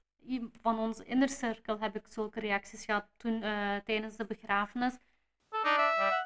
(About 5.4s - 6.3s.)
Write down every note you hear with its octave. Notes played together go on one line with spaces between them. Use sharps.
A4
D4 D#4
E5
G3
F#5